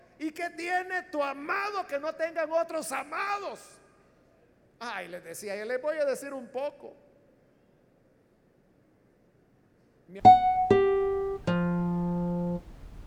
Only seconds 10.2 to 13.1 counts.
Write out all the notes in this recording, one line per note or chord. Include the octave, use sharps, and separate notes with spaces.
F#5
G4
F3